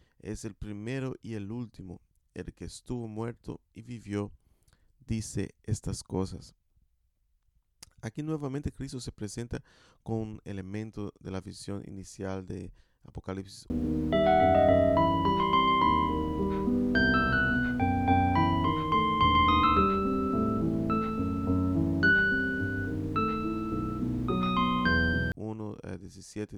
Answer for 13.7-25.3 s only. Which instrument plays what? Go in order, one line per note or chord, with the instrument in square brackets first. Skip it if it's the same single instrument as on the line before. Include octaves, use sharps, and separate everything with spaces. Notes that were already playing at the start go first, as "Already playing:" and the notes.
Already playing: [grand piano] D#2 G3 B3
D#3
[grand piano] G3 [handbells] E5
[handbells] F#5
[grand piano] F#2 [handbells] E5
[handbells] D#5
[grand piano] F#2 [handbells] E5
[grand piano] E3 [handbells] B5
[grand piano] G3 [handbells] B5
[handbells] C6
[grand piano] C4 [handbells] C6
[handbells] C6
[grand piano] D#2 [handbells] B5
[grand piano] D#3
G3
B3
[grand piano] C2 [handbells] G6
[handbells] E6
[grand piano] B2
[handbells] F#6
[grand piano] B3
[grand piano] F#2 [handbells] G5
[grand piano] F#2 [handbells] G5
[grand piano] E3 [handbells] B5
[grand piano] D#3 [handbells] C6
[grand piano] A3 [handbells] C6
[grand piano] E1 [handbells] C6
[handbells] C6
[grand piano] D#2 [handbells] D#6
[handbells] E6
[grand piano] G3 [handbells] E6
[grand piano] C4
A2
E3
[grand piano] A3 [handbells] E6
[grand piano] F#2
F#2
E3
[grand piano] G3 [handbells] F#6
[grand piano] C4
G2
D#3
[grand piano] A3 [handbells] E6
[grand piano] E4
B1
B2
[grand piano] F#3 [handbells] D#6
[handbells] D#6
[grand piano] B3 [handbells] C6
[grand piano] E2 [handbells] G6
[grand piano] B2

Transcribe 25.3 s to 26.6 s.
1, 17